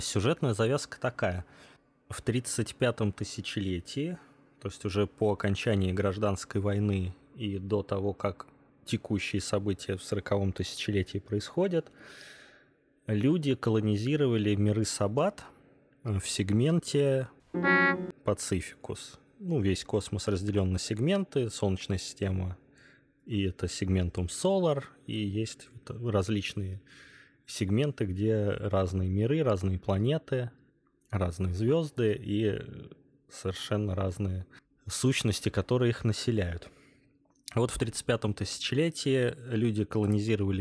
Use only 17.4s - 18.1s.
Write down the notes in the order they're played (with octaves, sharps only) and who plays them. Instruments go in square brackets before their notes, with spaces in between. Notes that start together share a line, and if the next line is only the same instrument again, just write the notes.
[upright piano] F3
[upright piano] F#3 [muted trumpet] C#4